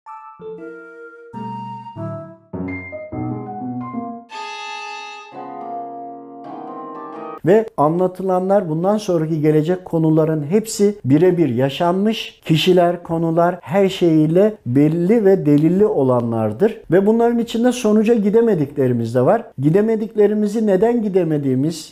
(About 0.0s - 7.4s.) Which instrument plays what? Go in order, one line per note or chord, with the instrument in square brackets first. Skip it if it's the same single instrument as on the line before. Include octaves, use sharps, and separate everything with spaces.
[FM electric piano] A5 D6 E6
F3 A4
[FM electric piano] E4 [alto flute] A#4
[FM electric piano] B2 G3 A3 [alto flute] A#5
[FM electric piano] A2 D3 F#3 [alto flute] E4
[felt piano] F#2
C7
D#5
B1
G#3
F#5
B2
C6
A#3
[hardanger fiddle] G#4 A5
[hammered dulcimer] C#3 F3 G#3 B3
A#3
D#3 E3 G#3 B3
C4
G4 C#5 A5
E3 A3 A#4 D#5